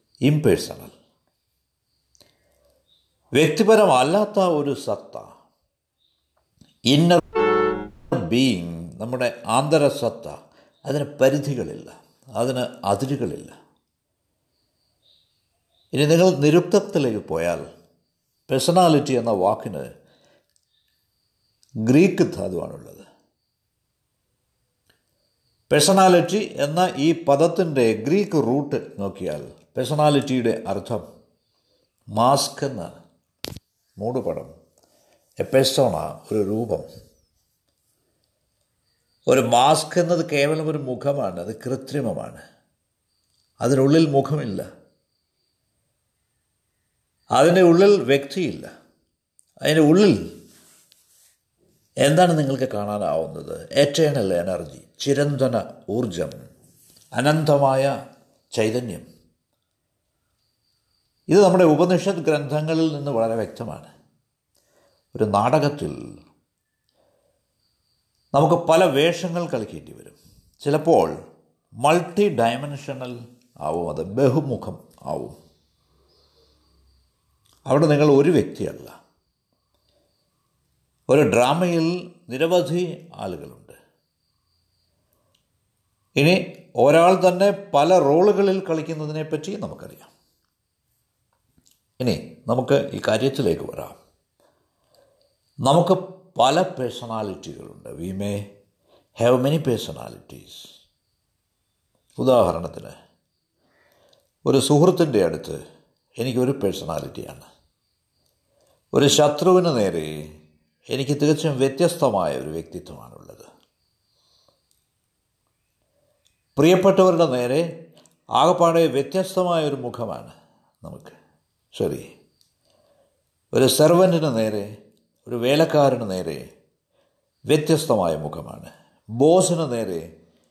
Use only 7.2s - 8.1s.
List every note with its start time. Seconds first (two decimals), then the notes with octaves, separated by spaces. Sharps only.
7.35 G#2 F#3 F#4 A4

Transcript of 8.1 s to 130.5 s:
ബീയിങ് നമ്മുടെ ആന്തരസത്ത അതിന് പരിധികളില്ല അതിന് അതിരുകളില്ല. ഇനി നിങ്ങൾ നിരുക്തത്തിലേക്ക് പോയാൽ പേഴ്സണാലിറ്റി എന്ന വാക്കിന് ഗ്രീക്ക് ധാതുവാണുള്ളത്. പേഴ്സണാലിറ്റി എന്ന ഈ പദത്തിന്റെ ഗ്രീക്ക് റൂട്ട് നോക്കിയാൽ പേഴ്സണാലിറ്റിയുടെ അർത്ഥം മാസ്ക് എന്നാണ്. മൂടുപടം എപ്പെസോണ ഒരു രൂപം. ഒരു മാസ്ക് എന്നത് കേവലം ഒരു മുഖമാണ് അത് കൃത്രിമമാണ്. അതിനുള്ളിൽ മുഖമില്ല. അതിന്റെ ഉള്ളിൽ വ്യക്തിയില്ല. അതിന്റെ ഉള്ളിൽ എന്താണ് നിങ്ങൾക്ക് കാണാനാവുന്നത്? എറ്റേണൽ എനർജി ചിരന്തന ഊർജം അനന്തമായ ചൈതന്യം. ഇത് നമ്മുടെ ഉപനിഷത് ഗ്രന്ഥങ്ങളിൽ നിന്ന് വളരെ വ്യക്തമാണ്. ഒരു നാടകത്തിൽ നമുക്ക് പല വേഷങ്ങൾ കളിക്കേണ്ടി വരും. ചിലപ്പോൾ മൾട്ടി ഡയമെൻഷണൽ ആവും അത് ബഹുമുഖം ആവും. അവിടെ നിങ്ങൾ ഒരു വ്യക്തിയല്ല. ഒരു ഡ്രാമയിൽ നിരവധി ആളുകളുണ്ട്. ഇനി ഒരാൾ തന്നെ പല റോളുകളിൽ കളിക്കുന്നതിനെപ്പറ്റി നമുക്കറിയാം. ഇനി നമുക്ക് ഈ കാര്യത്തിലേക്ക് വരാം. നമുക്ക് പല പേഴ്സണാലിറ്റികളുണ്ട്. We may have many personalities. ഉദാഹരണത്തിന് ഒരു സുഹൃത്തിന്റെ അടുത്ത് എനിക്കൊരു പേഴ്സണാലിറ്റിയാണ്. ഒരു ശത്രുവിന് നേരെ എനിക്ക് തികച്ചും വ്യത്യസ്തമായ ഒരു വ്യക്തിത്വമാണുള്ളത്. പ്രിയപ്പെട്ടവരുടെ നേരെ ആകപ്പാടെ വ്യത്യസ്തമായ ഒരു മുഖമാണ് നമുക്ക്. ശരി ഒരു സെർവന്റിന് നേരെ ഒരു വേലക്കാരന് നേരെ വ്യത്യസ്തമായ മുഖമാണ്. ബോസിന് നേരെ